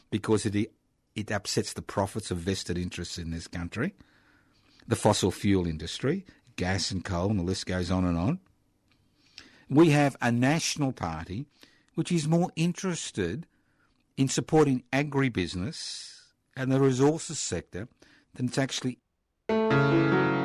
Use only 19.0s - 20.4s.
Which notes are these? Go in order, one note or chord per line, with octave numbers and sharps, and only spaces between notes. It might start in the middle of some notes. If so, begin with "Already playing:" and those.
A3
C#3
E3
F#3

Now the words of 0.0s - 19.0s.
because it, it upsets the profits of vested interests in this country. The fossil fuel industry, gas and coal, and the list goes on and on. We have a national party which is more interested in supporting agribusiness and the resources sector than it's actually